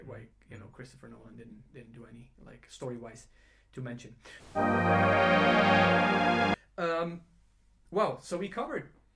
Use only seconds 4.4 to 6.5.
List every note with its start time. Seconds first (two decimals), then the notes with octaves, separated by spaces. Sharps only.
4.54 G2 F3 A#3 D#5 G5
4.86 C#5 F5
5.18 D#5 G5
5.49 F5 G#5
5.81 G2 F3 A#3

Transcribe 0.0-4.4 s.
why you know Christopher Nolan didn't didn't do any like story wise to mention.